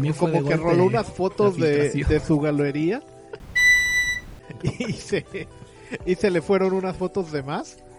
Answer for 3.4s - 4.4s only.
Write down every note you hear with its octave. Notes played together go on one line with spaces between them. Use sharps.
B6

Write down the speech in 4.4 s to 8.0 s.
y se, y se le fueron unas fotos de más